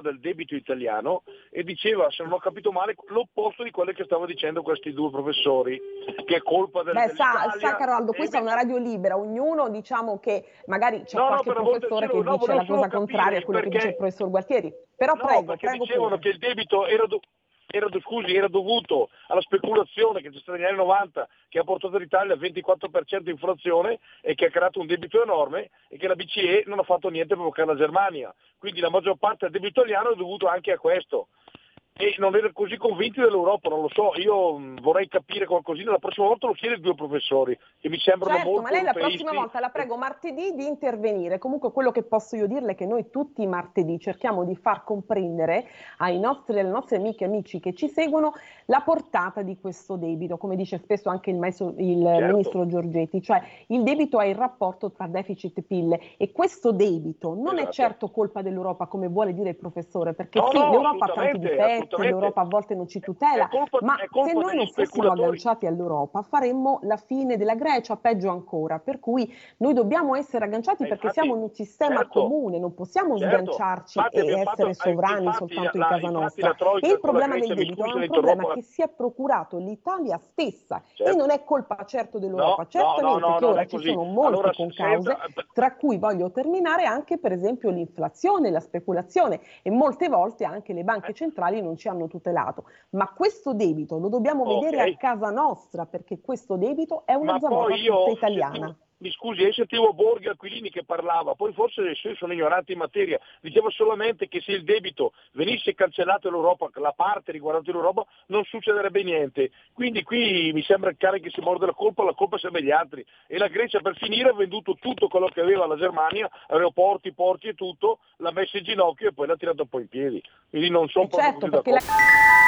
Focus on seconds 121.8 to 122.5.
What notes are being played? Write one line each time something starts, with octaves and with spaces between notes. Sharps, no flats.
A5 D#6 G6 A6
B6
A6
B5 D#6 G6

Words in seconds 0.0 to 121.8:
del debito italiano e diceva, se non ho capito male, l'opposto di quello che stavano dicendo questi due professori, che è colpa del Beh, sa, sa Caroldo, questa è una radio libera, ognuno diciamo che magari c'è no, qualche no, professore che no, dice la cosa contraria a quello che dice il professor Gualtieri. Però no, prego, perché prego dicevano pure. che il debito era, do- era, scusi, era dovuto alla speculazione che c'è stata negli anni 90 che ha portato l'Italia al 24% di inflazione e che ha creato un debito enorme e che la BCE non ha fatto niente per bloccare la Germania. Quindi la maggior parte del debito italiano è dovuto anche a questo e non erano così convinti dell'Europa, non lo so, io mh, vorrei capire qualcosina, la prossima volta lo chiedo ai due professori, che mi sembrano certo, molto ma lei la europeisti. prossima volta la prego martedì di intervenire, comunque quello che posso io dirle è che noi tutti i martedì cerchiamo di far comprendere ai nostri, alle nostre amiche e amici che ci seguono la portata di questo debito, come dice spesso anche il, maestro, il Certo. ministro Giorgetti, cioè il debito è il rapporto tra deficit e PIL e questo debito non è Esatto. certo colpa dell'Europa come vuole dire il professore, perché No, sì, no, l'Europa ha tanti difetti, assolutamente. l'Europa a volte non ci tutela, È colpa- ma se noi non fossimo agganciati all'Europa faremmo la fine della Grecia, peggio ancora, per cui noi dobbiamo essere agganciati Eh, perché infatti, siamo in un sistema certo, comune, non possiamo certo. sganciarci Infatti e essere fatto- eh, sovrani infatti soltanto la- in casa nostra. E il problema del debito è un problema che si è procurato l'Italia stessa Certo. e non è colpa certo dell'Europa, No, certamente no, no, che ora ci sono molte Allora, concause, senza- tra cui voglio terminare anche per esempio l'inflazione, la speculazione e molte volte anche le banche Eh. centrali non non ci hanno tutelato, ma questo debito lo dobbiamo Ok. vedere a casa nostra perché questo debito è una zavorra tutta italiana. sentivo- mi scusi, io sentivo Borghi Aquilini che parlava, poi forse sono ignorante in materia, diceva solamente che se il debito venisse cancellato dall'Europa, la parte riguardante l'Europa, non succederebbe niente. Quindi qui mi sembra cane che si morde la colpa, la colpa sembra agli altri. E la Grecia per finire ha venduto tutto quello che aveva la Germania, aeroporti, porti e tutto, l'ha messo in ginocchio e poi l'ha tirato un po' in piedi. Quindi non sono certo, perché la.